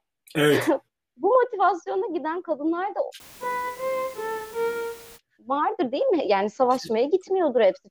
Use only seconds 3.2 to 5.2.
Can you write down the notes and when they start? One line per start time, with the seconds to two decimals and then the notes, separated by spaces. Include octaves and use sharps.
3.42 B4
3.79 C5
4.17 A4
4.54 A#4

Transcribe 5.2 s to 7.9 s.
vardır değil mi? Yani savaşmaya gitmiyordur hepsi.